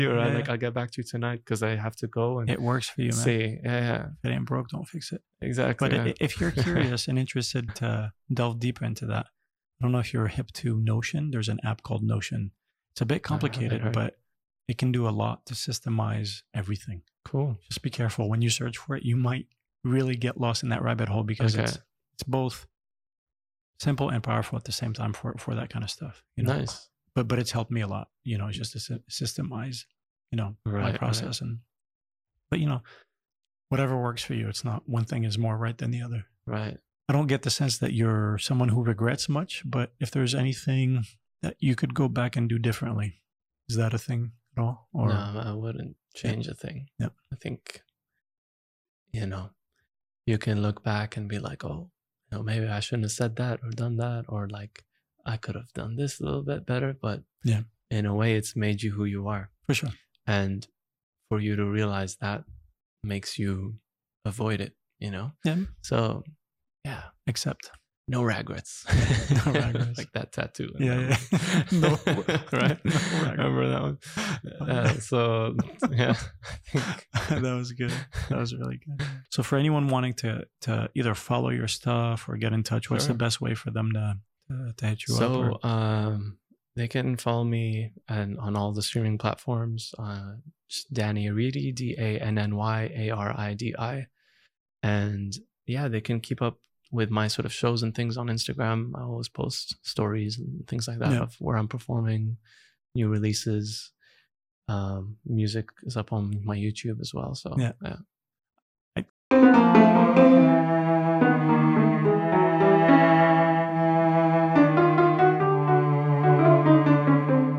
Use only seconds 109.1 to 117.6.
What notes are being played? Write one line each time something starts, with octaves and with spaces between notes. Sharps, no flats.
C4
B3
F3 A#3
A3
A#3
C4
E3
D#3 B3
A#3
A3
E3 G#3
F#3
G3
C#4
E3
D#3 D4
F4
F4
F#4
D3 G4
F#4
F#4
E4
F4
D#4
D4
C#4
C4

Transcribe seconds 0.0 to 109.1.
you, right? Like. I'll get back to you tonight because I have to go and It works for you, man. see. Yeah, yeah. If it ain't broke, don't fix it. Exactly. But yeah. if you're curious and interested to delve deeper into that, I don't know if you're hip to Notion. There's an app called Notion. It's a bit ah, complicated, heard. but it can do a lot to systemize everything. cool. Just be careful when you search for it. You might really get lost in that rabbit hole because Okay. it's it's both simple and powerful at the same time for for that kind of stuff. You know, Nice. but but it's helped me a lot. You know, it's just to systemize, you know, Right, my right. process and. But you know, whatever works for you. It's not one thing is more right than the other. Right. I don't get the sense that you're someone who regrets much, but if there's anything that you could go back and do differently, is that a thing at all? Or no, I wouldn't change a thing. Yep. I think, you know, you can look back and be like, oh, you know, maybe I shouldn't have said that or done that, or like I could have done this a little bit better. But Yeah. in a way, it's made you who you are. for sure, And for you to realize that makes you avoid it, you know? Yeah. So, yeah, accept. no regrets. No regrets. like that tattoo. Yeah, yeah. No- right? no. Remember that one? Uh, so, yeah, I think that was good. That was really good. So for anyone wanting to to either follow your stuff or get in touch, what's Sure. the best way for them to to, to hit you up? so um, they can follow me and on all the streaming platforms. Uh, Danny Aridi, D A N N Y A R I D I, and yeah, they can keep up with my sort of shows and things on Instagram. I always post stories and things like that Yeah. of where I'm performing, new releases. Um, music is up on my YouTube as well. So Yeah. I,